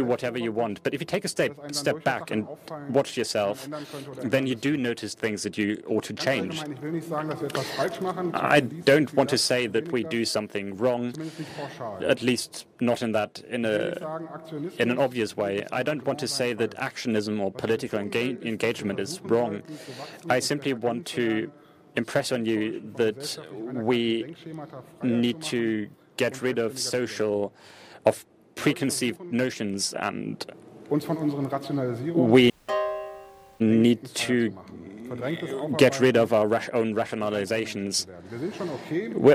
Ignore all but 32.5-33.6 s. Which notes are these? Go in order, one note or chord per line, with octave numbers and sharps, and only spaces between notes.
G4 C5 C#5 D#5